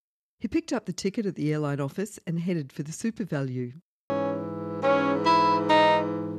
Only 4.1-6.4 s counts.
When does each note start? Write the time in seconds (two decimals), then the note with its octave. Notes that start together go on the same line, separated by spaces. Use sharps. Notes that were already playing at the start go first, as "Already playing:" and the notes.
Already playing: G#2 E3 C#4
4.81 G#2 E3 C#4
5.25 E4
5.68 D#4